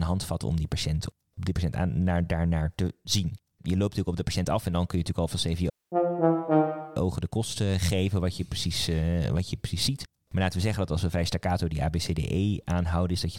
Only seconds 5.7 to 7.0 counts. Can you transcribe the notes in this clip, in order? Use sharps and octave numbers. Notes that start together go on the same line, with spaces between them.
F3
E3
D#3